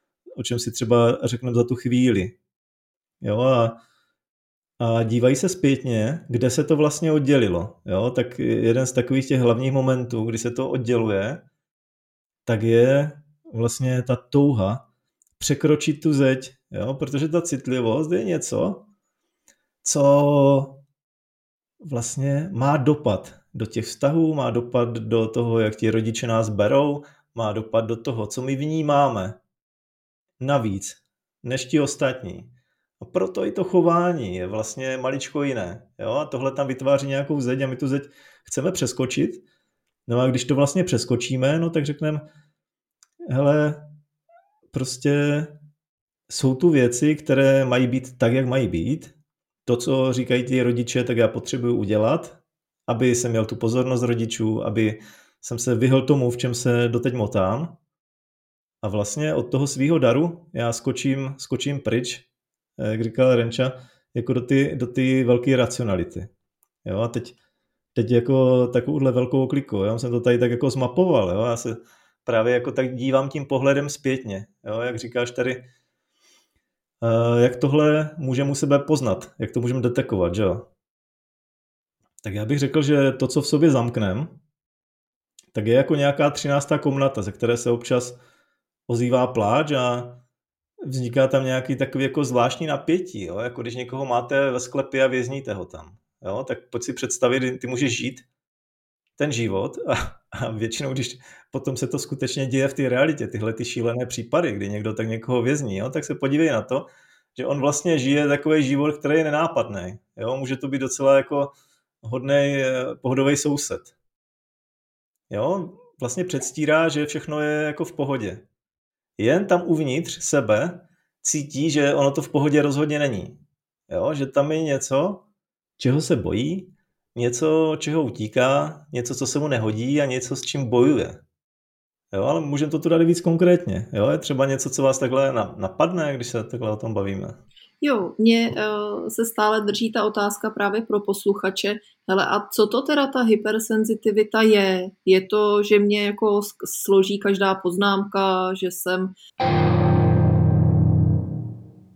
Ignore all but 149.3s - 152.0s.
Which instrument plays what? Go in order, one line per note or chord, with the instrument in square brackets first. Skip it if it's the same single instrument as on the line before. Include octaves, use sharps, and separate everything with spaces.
[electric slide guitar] F#2 A#2 D#3 F4 C5 G5